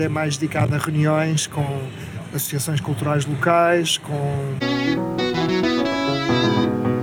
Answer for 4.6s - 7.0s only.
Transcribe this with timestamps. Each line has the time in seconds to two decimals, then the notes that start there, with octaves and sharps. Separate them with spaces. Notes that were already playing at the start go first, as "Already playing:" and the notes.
Already playing: B2 C#4
4.86 E3
4.97 F#3
5.18 B3 F#4
5.34 E3 F#4
5.41 E4
5.49 F#3
5.63 B3 E4
5.78 C#4
5.85 E4
5.92 C#4
6.07 C#3
6.29 B2
6.43 G#2
6.57 B2
6.85 B2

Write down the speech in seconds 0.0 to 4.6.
é mais dedicado a reuniões com associações culturais locais, com